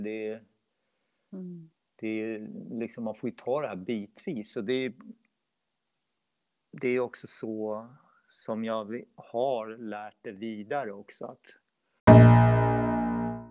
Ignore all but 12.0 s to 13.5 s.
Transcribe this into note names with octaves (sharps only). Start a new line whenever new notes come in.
A#1 D#5